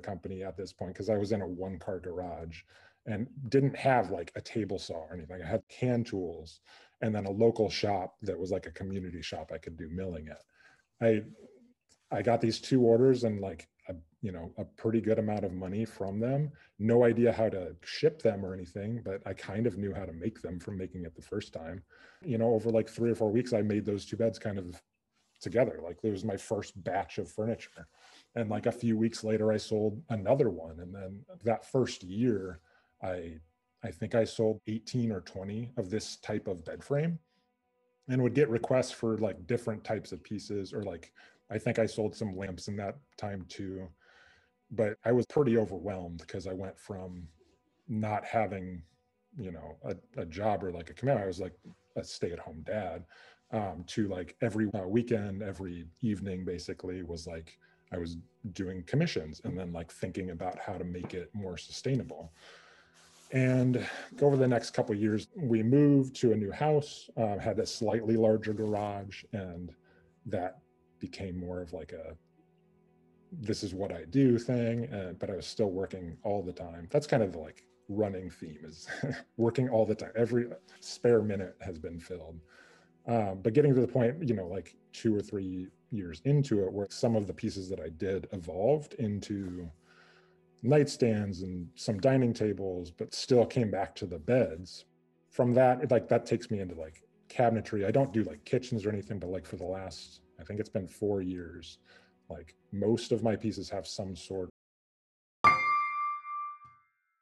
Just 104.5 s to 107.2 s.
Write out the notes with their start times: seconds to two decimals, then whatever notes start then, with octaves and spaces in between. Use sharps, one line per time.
105.44 D6 C7